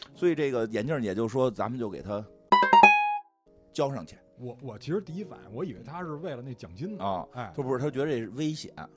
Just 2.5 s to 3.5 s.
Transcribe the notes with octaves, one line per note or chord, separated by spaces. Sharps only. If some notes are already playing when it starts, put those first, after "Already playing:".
B5
C5
A#5
G#5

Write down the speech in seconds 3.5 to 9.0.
交上去我我其实第一反应，我以为他是为了那奖金呢，啊。哎，他不是他觉得这危险，